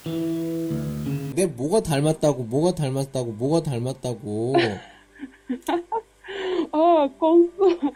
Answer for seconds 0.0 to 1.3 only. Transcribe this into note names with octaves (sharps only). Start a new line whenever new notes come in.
E3
D2
C#3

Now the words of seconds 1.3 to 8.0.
내 뭐가 닮았다고, 뭐가 닮았다고, 뭐가 닮았다고. 어, 공수.